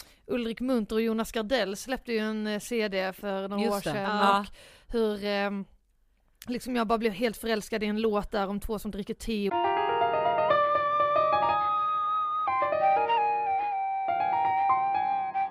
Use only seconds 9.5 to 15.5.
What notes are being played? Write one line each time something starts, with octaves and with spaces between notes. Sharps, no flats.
F4 A#5
G4
G#4
A#4
F5
D#5
F5
D#5
D5 D6
D5
D5
D#5
G#5
A#5 D6
G#5 D#6
G5 C6
D5
D#5
G5
A#4 G#5
A#5
G#5
G5
G#5
G5
F5
G#5
A#5
A#5
C6
G#5
G5